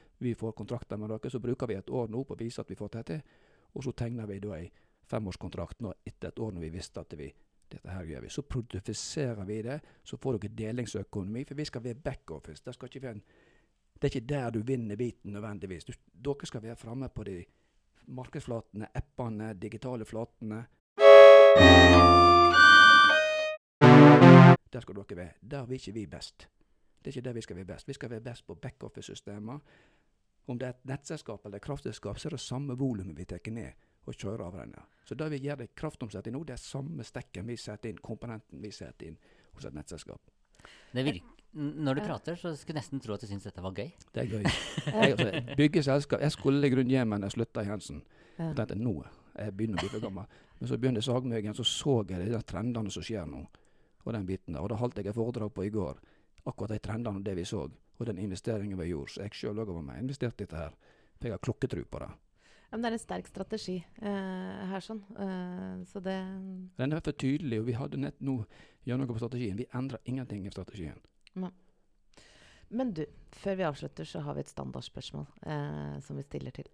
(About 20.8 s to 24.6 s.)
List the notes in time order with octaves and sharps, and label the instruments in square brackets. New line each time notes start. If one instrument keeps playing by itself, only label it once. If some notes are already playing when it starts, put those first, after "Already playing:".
[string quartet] G#4 C#5 E5
F2 C#4 G4 D#5 A#6
F4 D6
D6 F#6 G6
D#5
[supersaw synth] B2 D3
C3 F3